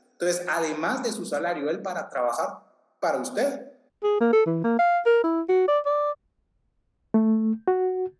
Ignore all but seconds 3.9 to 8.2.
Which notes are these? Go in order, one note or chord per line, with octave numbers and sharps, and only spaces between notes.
G#4
A#3
A4
E3
A#3
F5
A#4
E4
F#4
D5
D5
A3
F#4